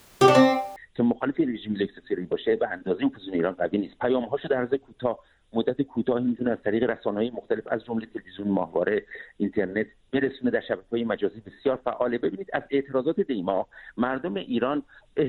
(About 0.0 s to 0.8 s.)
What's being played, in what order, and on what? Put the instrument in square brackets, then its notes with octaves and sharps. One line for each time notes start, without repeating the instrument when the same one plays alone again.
[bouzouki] G4
D4
C4